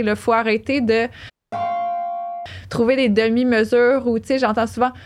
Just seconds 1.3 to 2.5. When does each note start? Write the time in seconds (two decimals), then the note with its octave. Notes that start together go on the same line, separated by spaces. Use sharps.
1.52 F5 G5 C6 C#6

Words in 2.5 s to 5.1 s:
trouver des demi-mesures où, tu sais, j'entends souvent,